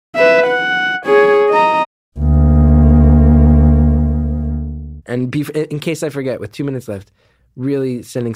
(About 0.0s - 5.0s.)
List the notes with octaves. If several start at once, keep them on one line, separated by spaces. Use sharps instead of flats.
B4 E5
F#5
G#4 C#5
D#5 A#5
D2 A#3